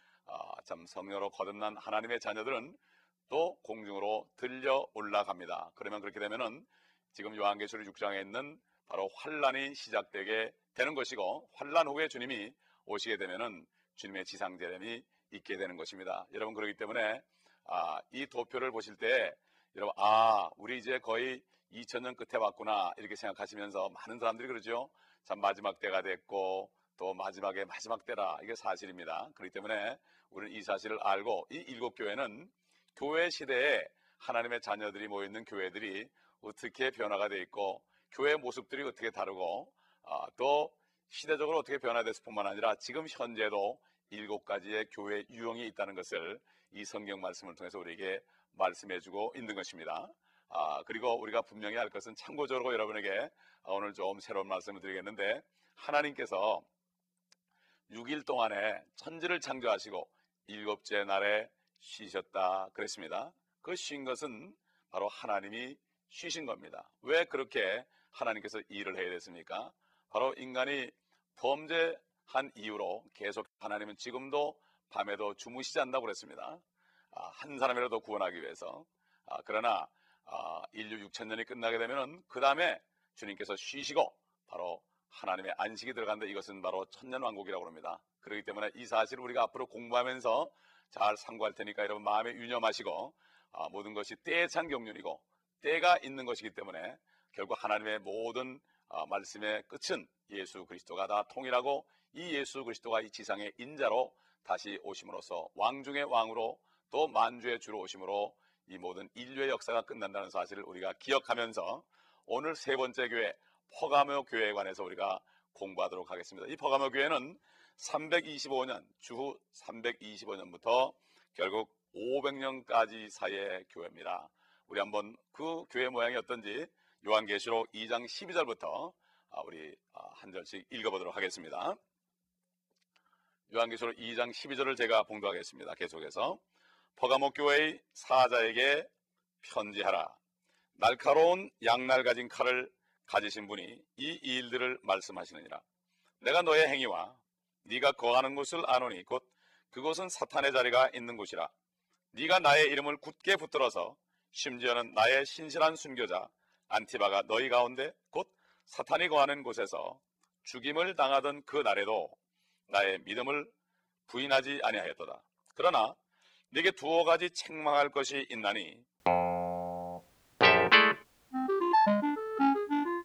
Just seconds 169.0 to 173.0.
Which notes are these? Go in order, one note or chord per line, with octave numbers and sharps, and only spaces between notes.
F2
A#1 F#2 F3 G4 A4 E5
G#3 A3 E4 G#4 A4 D5
C4
G4
F4
A5
G#3
D4
A4
C#4
G#4
D4
F4